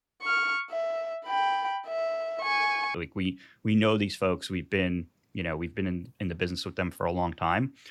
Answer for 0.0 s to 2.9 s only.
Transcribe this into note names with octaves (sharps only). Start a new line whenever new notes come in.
C#6 F6
E5
G5 B5
E5
G#5 C#6